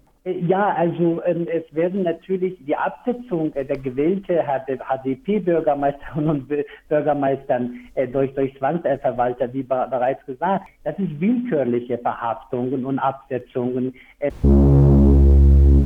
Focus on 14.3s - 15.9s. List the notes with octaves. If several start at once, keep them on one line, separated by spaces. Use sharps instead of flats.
C#2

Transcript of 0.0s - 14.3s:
Äh, ja, also ähm, es werden natürlich die Absetzung äh, der gewählten HDP-Bürgermeisterinnen und Bürgermeistern äh, durch, durch Zwangsverwalter, wie bereits gesagt, das ist willkürliche Verhaftungen und Absetzungen äh,